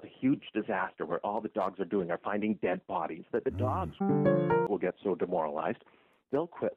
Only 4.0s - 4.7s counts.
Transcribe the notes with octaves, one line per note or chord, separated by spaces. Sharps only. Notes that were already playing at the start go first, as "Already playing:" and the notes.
Already playing: G3
D3
F3 C#5
A#4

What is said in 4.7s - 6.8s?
will get so demoralized they'll quit